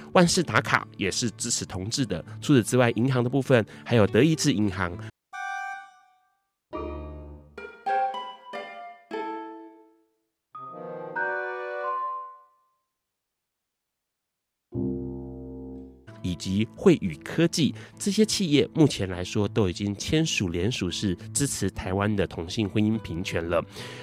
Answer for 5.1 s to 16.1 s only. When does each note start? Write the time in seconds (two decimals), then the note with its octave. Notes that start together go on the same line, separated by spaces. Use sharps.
5.33 F#5 G5 D6
6.73 D2 D#4 F4 G#4 A4
7.58 A#4
7.86 A#4 C5 C#5 G5
8.14 B5
8.53 D5 F5
9.11 E4 A4
10.55 C3 D#6
10.69 B2 D#3 F3
11.16 F#4 B4 D5 A#5 F#6 G6
11.84 C6
14.72 C2 F4